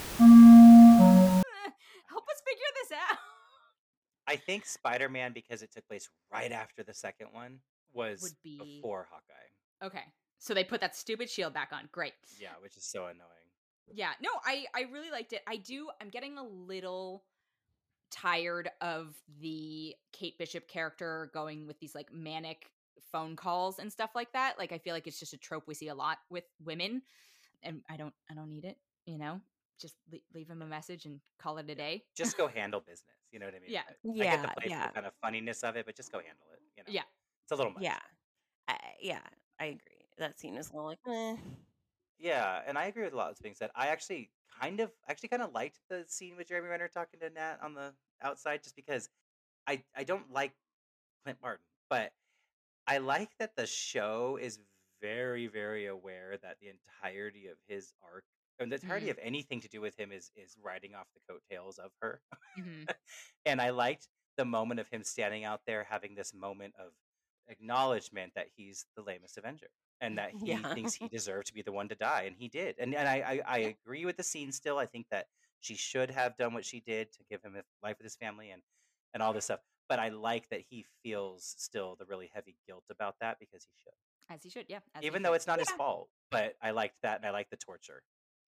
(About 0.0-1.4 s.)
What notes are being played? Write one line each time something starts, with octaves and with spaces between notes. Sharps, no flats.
A#3
F#3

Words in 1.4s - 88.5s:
"Eh, help us figure this out. I think Spider Man because it took place right after the second one was Would be- before Hawkeye. Okay, so they put that stupid shield back on. Great. Yeah, which is so annoying. Yeah, no, I I really liked it. I do. I'm getting a little tired of the Kate Bishop character going with these like manic phone calls and stuff like that. Like I feel like it's just a trope we see a lot with women, and I don't I don't need it. You know, just le- leave him a message and call it a day. Just go handle business. You know what I mean? Yeah. I, I get Yeah, the play for yeah. the kind of funniness of it, but just go handle it. You know? Yeah. It's a little much. Yeah. I, yeah, I agree. That scene is a little like, eh. Yeah, and I agree with a lot that's being said. I actually kind of actually kind of liked the scene with Jeremy Renner talking to Nat on the outside just because I I don't like Clint Barton, but I like that the show is very, very aware that the entirety of his arc and the entirety Mhm. of anything to do with him is is riding off the coattails of her. Mhm. and I liked the moment of him standing out there having this moment of acknowledgement that he's the lamest Avenger and that he Yeah. thinks he deserved to be the one to die, and he did. And and I I, I agree with the scene still. I think that she should have done what she did to give him a life with his family and and all this stuff. But I like that he feels still the really heavy guilt about that because he should, As he should, yeah. even should. though it's not his fault. But I liked that, and I like the torture.